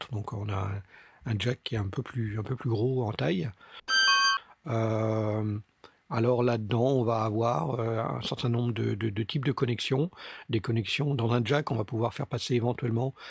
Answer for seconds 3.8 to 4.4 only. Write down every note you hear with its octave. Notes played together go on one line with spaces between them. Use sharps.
E6 G6
C#6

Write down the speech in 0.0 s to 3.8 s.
Donc on a un jack qui est un peu plus, un peu plus gros en taille.